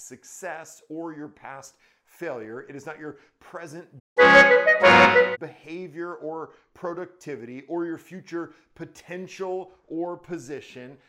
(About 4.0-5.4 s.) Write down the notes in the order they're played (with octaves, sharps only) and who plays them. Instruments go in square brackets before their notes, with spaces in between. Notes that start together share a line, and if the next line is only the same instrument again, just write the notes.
[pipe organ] F3 G#3 C#4 G#4 [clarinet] B4
[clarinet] C#5
B4
D#5
[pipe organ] G#2 F#3 B3 F4 A#4 [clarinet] C#5
[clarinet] C#5
B4